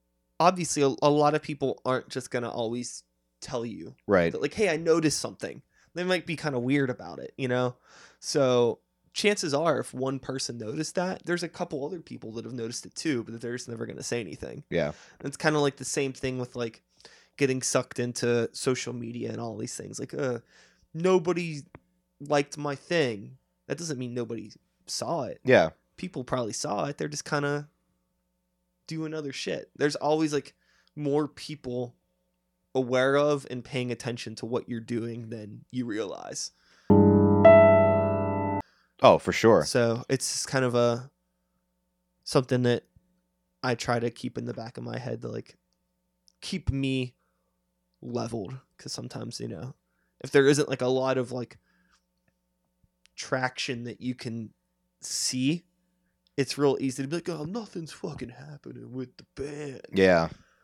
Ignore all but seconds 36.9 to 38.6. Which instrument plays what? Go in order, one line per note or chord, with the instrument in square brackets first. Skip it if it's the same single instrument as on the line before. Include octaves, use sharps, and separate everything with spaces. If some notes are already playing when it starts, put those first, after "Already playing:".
Already playing: [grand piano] G2 E3 G#3
E5